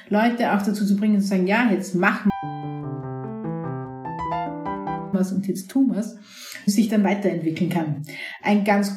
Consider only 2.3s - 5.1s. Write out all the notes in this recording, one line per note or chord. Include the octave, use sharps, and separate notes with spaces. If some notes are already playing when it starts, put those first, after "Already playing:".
Already playing: G5 B5
D3
D3
C3
C3
A3
E3
C3
C3
E3 A5
B5
E3
F5 A5
D4
G3 G5 B5
E3 G5 B5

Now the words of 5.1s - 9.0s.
wir es und jetzt tun wir es, sich dann weiterentwickeln kann. Ein ganz